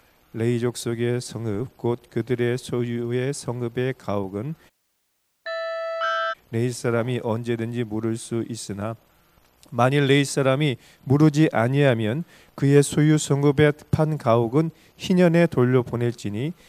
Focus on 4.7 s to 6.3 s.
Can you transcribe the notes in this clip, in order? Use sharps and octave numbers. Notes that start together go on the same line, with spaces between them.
E5 A6
E6 F6 G6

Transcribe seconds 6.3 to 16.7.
레위 사람이 언제든지 무를 수 있으나 만일 레위 사람이 무르지 아니하면 그의 소유 성읍의 판 가옥은 희년에 돌려 보낼지니